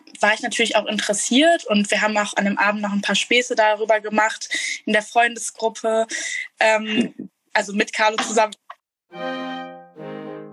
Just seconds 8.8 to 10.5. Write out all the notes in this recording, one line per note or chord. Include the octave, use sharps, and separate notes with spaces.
F3 C4 D#5 G5
D#3 G#3 C4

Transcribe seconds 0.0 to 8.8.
war ich natürlich auch interessiert und wir haben auch an dem Abend noch ein paar Späße darüber gemacht in der Freundesgruppe. Ähm, also mit Carlo zusammen